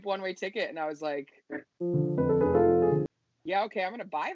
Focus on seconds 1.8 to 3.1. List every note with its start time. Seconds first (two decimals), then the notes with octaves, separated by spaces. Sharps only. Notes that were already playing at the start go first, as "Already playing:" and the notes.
Already playing: F3
1.93 D3
2.17 F2 B4
2.29 A4
2.41 F1 G#4 B4
2.54 F4 A4
2.67 F3
2.82 G#4
2.91 D3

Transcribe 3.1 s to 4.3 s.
yeah, okay, I'm gonna buy